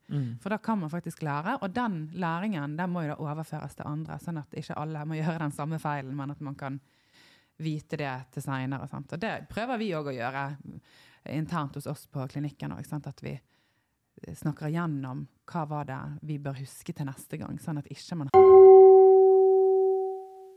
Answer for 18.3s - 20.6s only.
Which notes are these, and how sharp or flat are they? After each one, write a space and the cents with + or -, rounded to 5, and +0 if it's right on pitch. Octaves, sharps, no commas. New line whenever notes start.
G4 -45 F#5 +40